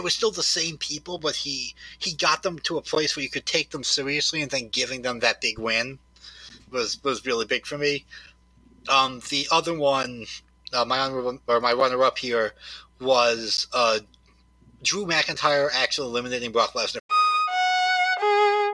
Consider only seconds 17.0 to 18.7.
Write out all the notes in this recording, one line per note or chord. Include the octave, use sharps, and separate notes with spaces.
D#6
F#5
G#4